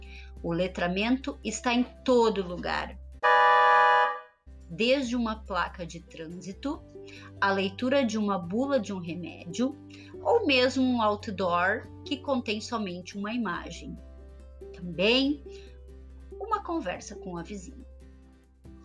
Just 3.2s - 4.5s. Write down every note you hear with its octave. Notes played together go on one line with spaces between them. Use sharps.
B4 D5 D#5 G#5